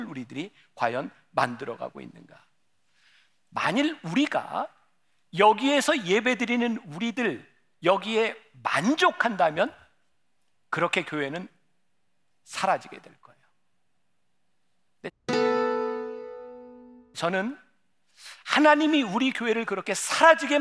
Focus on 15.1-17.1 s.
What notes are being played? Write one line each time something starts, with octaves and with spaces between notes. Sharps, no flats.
B3 A4